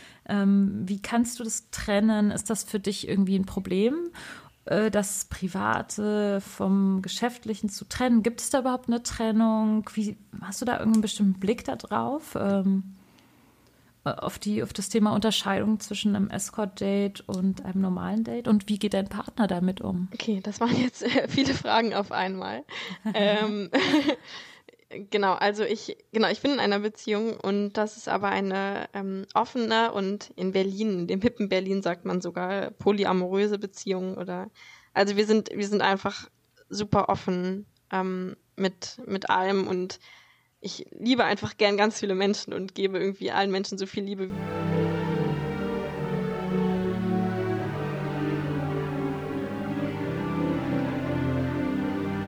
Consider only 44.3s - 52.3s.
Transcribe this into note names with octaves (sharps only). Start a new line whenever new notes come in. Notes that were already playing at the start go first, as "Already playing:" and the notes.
Already playing: G2 E3 G3 A4
A#4
D#2 D3 G3
D#2 D#3 F#3 A4
F#4
A2 F#3
E4
G2 D3 G3 D#4
D4
F2 D3 G3 C#4
C#4
G#2 D#3 G3
D4
F2 C3 E3 G3
C#4
F2 C3 F3 D4
G2 D#3 G3 D4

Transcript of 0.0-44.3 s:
Ähm, wie kannst du das trennen? Ist das für dich irgendwie ein Problem? Äh, das Private vom Geschäftlichen zu trennen? Gibt es da überhaupt eine Trennung? Wie, hast du da irgendeinen bestimmten Blick da drauf? Ähm, auf, die, auf das Thema Unterscheidung zwischen einem Escort-Date und einem normalen Date? Und wie geht dein Partner damit um? Okay, das waren jetzt äh, viele Fragen auf einmal. ähm, Genau, also ich, genau, ich bin in einer Beziehung und das ist aber eine ähm, offene und in Berlin, in dem hippen Berlin sagt man sogar polyamoröse Beziehung oder also wir sind, wir sind einfach super offen ähm, mit, mit allem und ich liebe einfach gern ganz viele Menschen und gebe irgendwie allen Menschen so viel Liebe,